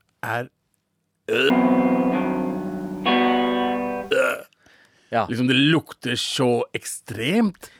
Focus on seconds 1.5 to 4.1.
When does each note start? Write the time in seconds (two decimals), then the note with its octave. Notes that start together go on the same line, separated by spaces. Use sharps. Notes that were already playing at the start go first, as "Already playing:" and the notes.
Already playing: E2 B2 F#3 B3 C4
2.12 G2 D#3 F#3
3.06 B2 G3 B3 F#4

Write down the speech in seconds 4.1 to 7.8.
Ja. Liksom, det lukter så ekstremt.